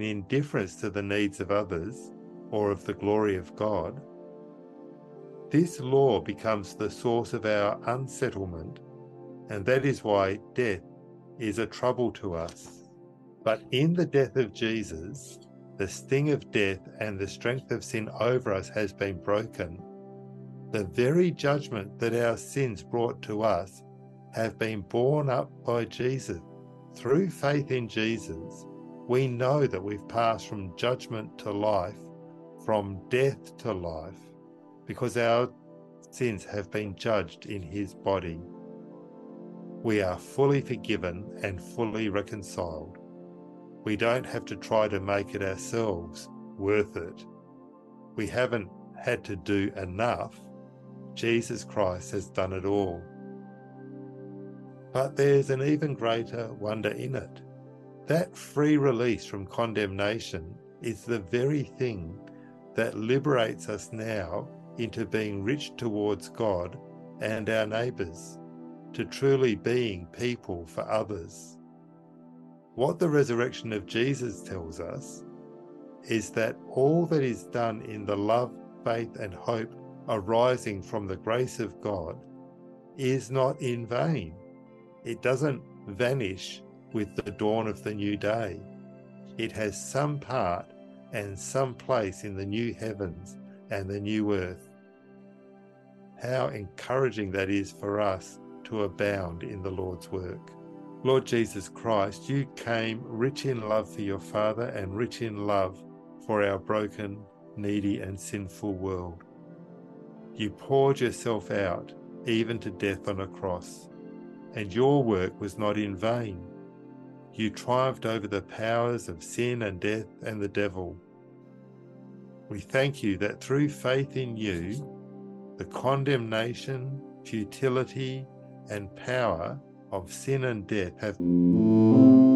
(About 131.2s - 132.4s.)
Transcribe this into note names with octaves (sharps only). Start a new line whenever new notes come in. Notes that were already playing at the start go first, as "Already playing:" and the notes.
Already playing: F2
A2
C3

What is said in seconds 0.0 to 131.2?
indifference to the needs of others or of the glory of God, this law becomes the source of our unsettlement, and that is why death is a trouble to us. But in the death of Jesus, the sting of death and the strength of sin over us has been broken. The very judgment that our sins brought to us have been borne up by Jesus. Through faith in Jesus, we know that we've passed from judgment to life, from death to life because our sins have been judged in his body. We are fully forgiven and fully reconciled. We don't have to try to make it ourselves worth it. We haven't had to do enough. Jesus Christ has done it all. But there's an even greater wonder in it. That free release from condemnation is the very thing that liberates us now into being rich towards God and our neighbours, to truly being people for others. What the resurrection of Jesus tells us is that all that is done in the love, faith, and hope arising from the grace of God is not in vain. It doesn't vanish with the dawn of the new day. It has some part and some place in the new heavens and the new earth. How encouraging that is for us to abound in the Lord's work. Lord Jesus Christ, you came rich in love for your Father and rich in love for our broken, needy, and sinful world. You poured yourself out even to death on a cross, and your work was not in vain. You triumphed over the powers of sin and death and the devil. We thank you that through faith in you, the condemnation, futility, and power of sin and death have